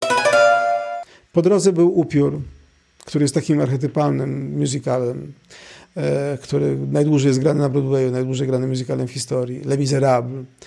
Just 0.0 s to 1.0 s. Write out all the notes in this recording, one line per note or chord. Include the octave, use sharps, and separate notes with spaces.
E5
B4
G#5
D5
F5